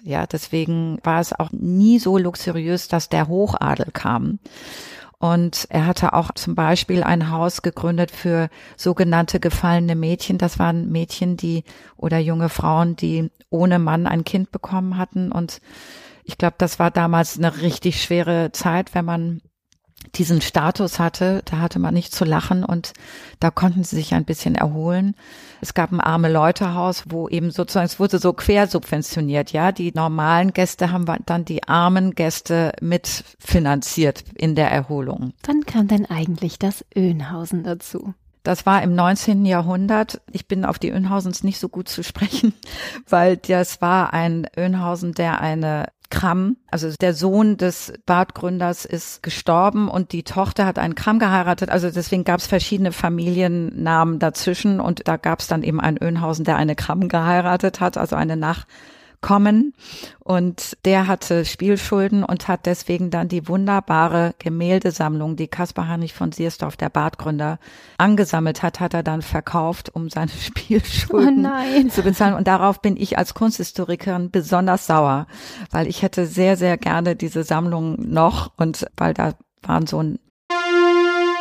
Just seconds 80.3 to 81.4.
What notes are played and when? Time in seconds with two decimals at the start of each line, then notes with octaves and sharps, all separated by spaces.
80.50 F4